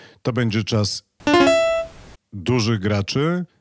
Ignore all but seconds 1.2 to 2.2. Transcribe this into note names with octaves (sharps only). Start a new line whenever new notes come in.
D4
F4
C#4
E5